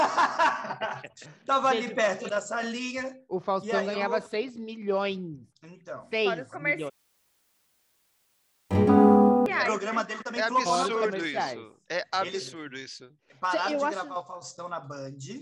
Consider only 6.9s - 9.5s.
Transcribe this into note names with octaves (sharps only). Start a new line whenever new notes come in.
G2 A#2 G#3
G#3 B3 C#4 G4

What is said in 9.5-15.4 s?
o milhões. programa dele também É absurdo isso. É absurdo isso. Pararam Eu de acho- gravar o Faustão na Band,